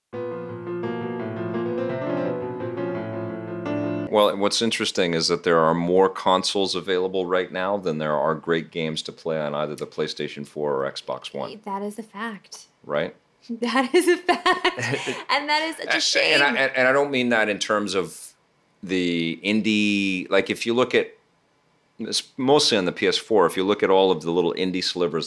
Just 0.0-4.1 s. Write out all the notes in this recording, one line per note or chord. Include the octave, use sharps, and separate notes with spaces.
A#2 B3
F3
A#2
F3
B2 A#3
B2
A2
F3
A#2 A#3
B3
F3
C4
C3 C4
D4
F3 C#4
C4
B2 B3
B2
A#2 C4
F3 C#4
A2
F3
A2
F3
A2 D4
F3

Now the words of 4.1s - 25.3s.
Well, what's interesting is that there are more consoles available right now than there are great games to play on either the PlayStation 4 or Xbox One, that is a fact. right? That is a fact. and that is such a shame. And I, and, and I don't mean that in terms of the indie. Like if you look at it's mostly on the PS4, if you look at all of the little indie slivers